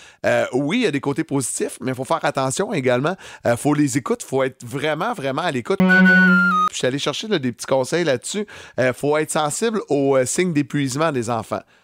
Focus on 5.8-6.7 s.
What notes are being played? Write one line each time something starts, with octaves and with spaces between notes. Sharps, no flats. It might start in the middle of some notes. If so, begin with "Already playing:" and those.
Already playing: F#3
F#6
F#6
F6
D#6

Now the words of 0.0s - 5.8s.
euh, oui, il y a des côtés positifs, mais il faut faire attention également. Il faut les écouter, faut être vraiment, vraiment à l'écoute.